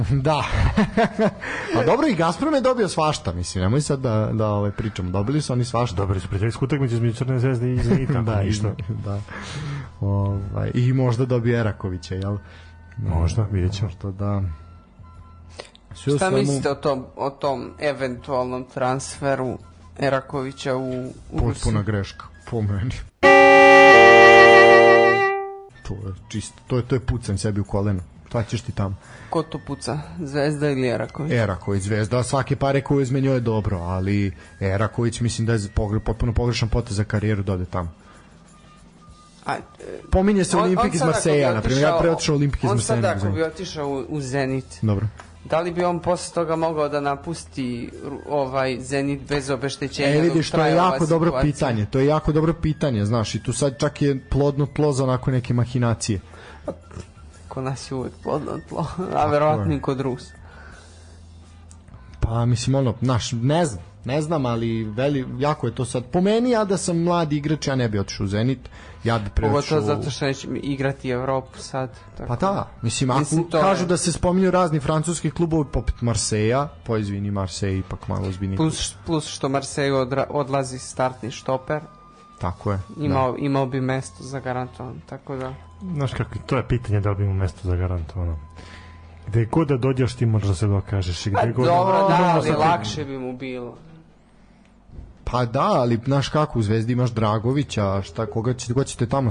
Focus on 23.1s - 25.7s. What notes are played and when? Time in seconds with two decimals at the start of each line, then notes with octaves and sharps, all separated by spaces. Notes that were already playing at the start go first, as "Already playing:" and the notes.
23.24 C#4 G4
23.93 A#2